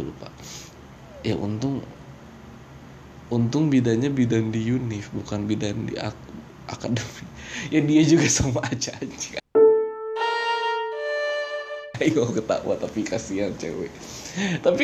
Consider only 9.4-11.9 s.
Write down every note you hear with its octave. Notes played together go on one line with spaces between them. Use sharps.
A4
A#4
D5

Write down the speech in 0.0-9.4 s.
lupa. Ya untung untung bidannya bidan di Unif bukan bidan di ak akademi. Ya dia juga sama aja. Anjing